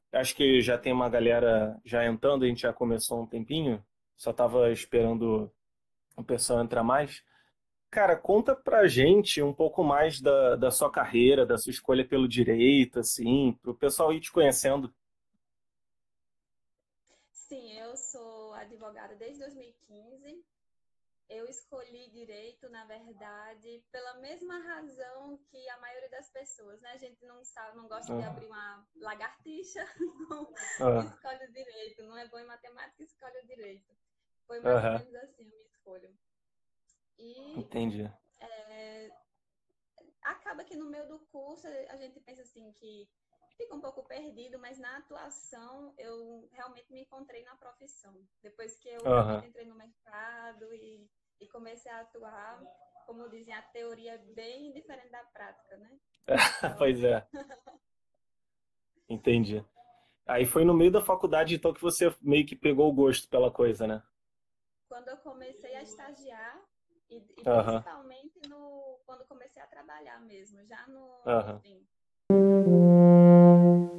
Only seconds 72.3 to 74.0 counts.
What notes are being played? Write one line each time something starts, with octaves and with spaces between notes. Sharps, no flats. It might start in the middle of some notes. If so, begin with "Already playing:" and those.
Already playing: G3
F3